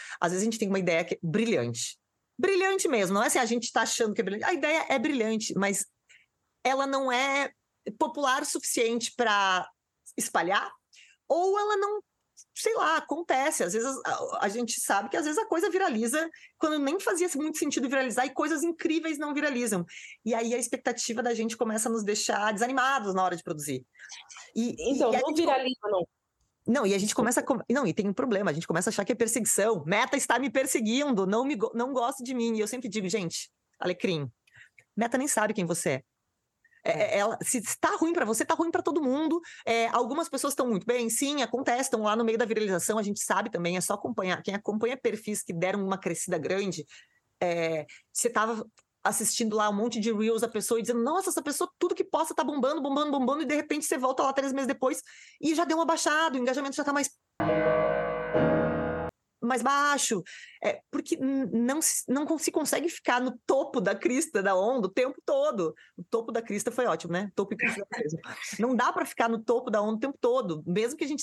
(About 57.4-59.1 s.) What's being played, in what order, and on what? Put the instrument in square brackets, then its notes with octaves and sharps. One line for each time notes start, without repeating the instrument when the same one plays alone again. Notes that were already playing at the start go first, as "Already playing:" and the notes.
Already playing: [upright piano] G#1 G#2 E3
[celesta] B4 D#5
B4 D#5
C#5
[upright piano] E1 E2 D#3 A#3 C#4 [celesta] B4 D#5